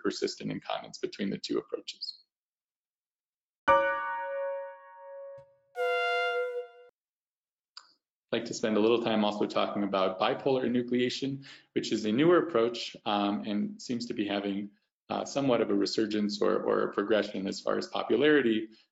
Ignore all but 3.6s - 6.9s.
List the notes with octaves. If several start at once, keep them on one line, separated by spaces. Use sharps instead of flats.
C#5 A#5 D6 F#6
B4 F5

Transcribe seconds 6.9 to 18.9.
I'd like to spend a little time also talking about bipolar enucleation, which is a newer approach um, and seems to be having uh, somewhat of a resurgence or, or, a progression as far as popularity.